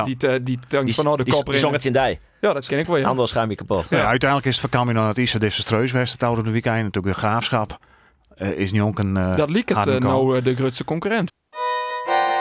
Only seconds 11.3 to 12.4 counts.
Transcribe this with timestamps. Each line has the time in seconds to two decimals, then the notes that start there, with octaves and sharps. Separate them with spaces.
11.54 B4 D#5
12.05 F4 A#4 C5 D5 F#5 G5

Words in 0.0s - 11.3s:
Die, te- die van oh, de die, kop die zong het in die. Ja, dat ken ik wel. Ja. Handel schuim je kapot. Ja, uiteindelijk is het vakantie dan het Isse Desastreus West, het oude weekend. Natuurlijk de graafschap. Eh, is niet ook een. eh, Dat liep het eh, nou de grootste concurrent.